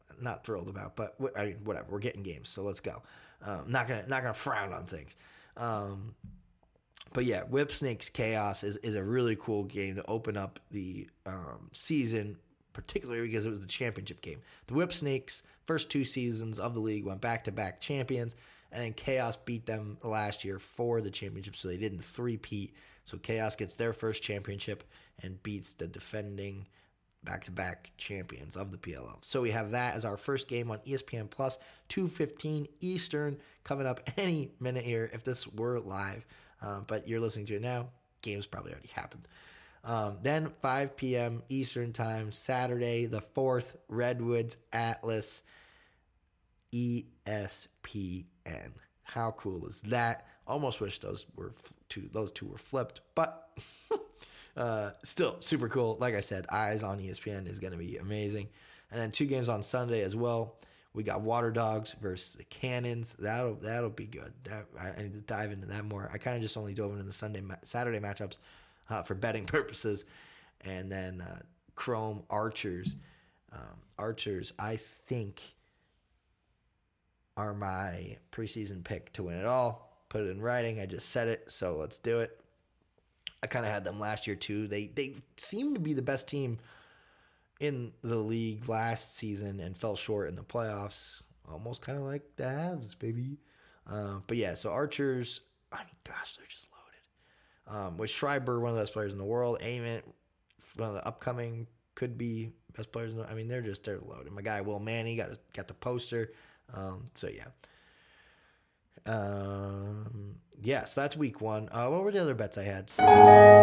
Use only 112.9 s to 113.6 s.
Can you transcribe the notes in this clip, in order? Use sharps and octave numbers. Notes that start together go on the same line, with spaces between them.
G#2 G#3 F#5 G#5
F#5
D#5